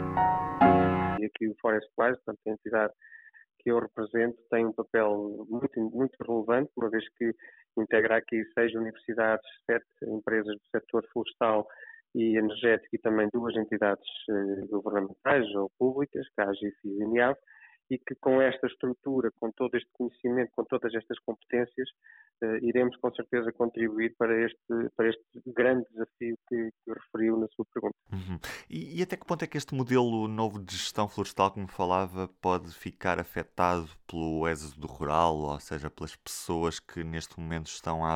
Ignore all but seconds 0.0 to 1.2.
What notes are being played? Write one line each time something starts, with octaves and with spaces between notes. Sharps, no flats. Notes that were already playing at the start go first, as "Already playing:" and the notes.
Already playing: F#2 D#3 F#3
F#5 A#5
F#2 D#3 F#3 F5 G#5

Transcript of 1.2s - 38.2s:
E aqui o Forest Wise, portanto, a entidade que eu represento, tem um papel muito, muito relevante, uma vez que integra aqui seis universidades, sete empresas do setor florestal e energético e também duas entidades eh, governamentais ou públicas, que é a e a e que com esta estrutura, com todo este conhecimento, com todas estas competências, uh, iremos com certeza contribuir para este, para este grande desafio que, que referiu na sua pergunta. Uhum. E, e, até que ponto é que este modelo novo de gestão florestal me falava pode ficar afetado pelo êxodo rural, ou seja, pelas pessoas que neste momento estão a